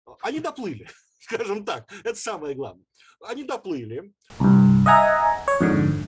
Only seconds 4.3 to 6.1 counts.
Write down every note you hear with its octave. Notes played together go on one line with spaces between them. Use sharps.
C2 G2
D#5 E5 F#5 G#5 A#5
C#5
F2 G#2 D3